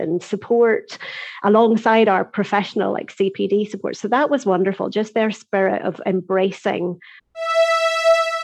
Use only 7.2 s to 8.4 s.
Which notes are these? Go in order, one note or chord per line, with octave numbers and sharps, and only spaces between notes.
E5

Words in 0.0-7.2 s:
and support alongside our professional like CPD support. So that was wonderful, just their spirit of embracing